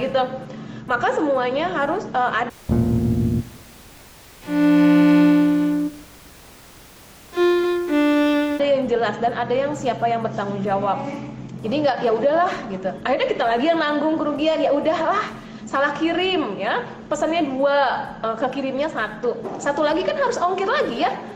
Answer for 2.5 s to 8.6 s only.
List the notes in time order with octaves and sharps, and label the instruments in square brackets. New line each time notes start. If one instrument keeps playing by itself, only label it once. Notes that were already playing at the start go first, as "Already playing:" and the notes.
[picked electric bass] E1 A1 A#2
[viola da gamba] F3 D4
[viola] F4
D4